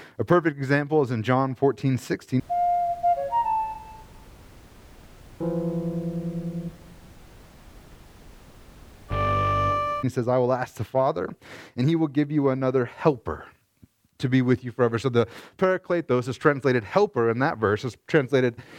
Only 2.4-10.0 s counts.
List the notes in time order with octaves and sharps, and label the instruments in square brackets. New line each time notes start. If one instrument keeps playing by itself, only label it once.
[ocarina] F5
F5
C#5
A#5
A5
[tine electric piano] E3 F3
[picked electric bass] G1 [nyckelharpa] D5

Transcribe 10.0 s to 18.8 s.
He says, I will ask the Father, and he will give you another helper to be with you forever. So the parakletos is translated helper in that verse, is translated